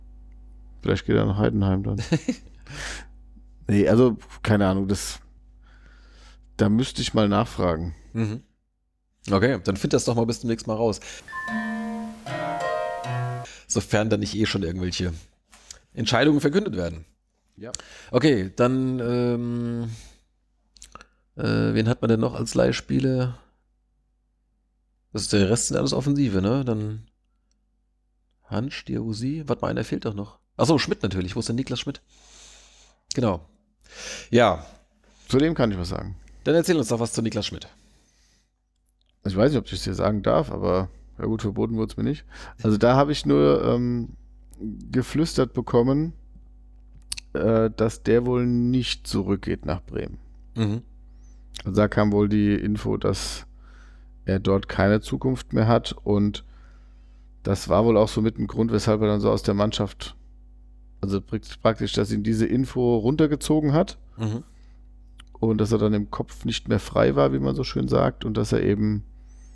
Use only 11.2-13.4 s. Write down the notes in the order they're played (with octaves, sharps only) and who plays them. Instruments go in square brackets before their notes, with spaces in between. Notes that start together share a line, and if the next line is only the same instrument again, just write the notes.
[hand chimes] C6 A6
[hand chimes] A3 [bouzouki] A#3
[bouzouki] D3 E3 D#4 [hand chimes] F5
[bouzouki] A#4 C5 D#5
B2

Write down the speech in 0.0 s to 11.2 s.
Vielleicht geht er nach Heidenheim dann. Nee, also keine Ahnung, das da müsste ich mal nachfragen. Mhm. Okay, dann find das doch mal bis zum nächsten Mal raus,